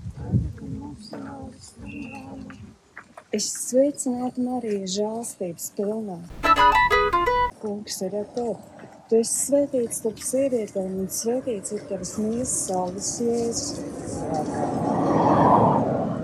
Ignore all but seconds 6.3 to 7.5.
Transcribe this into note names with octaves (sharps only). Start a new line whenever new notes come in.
D4 E4 E5 A5
D4 G#4 B5 F#6
A5 B5
G#4 B4
F4
B4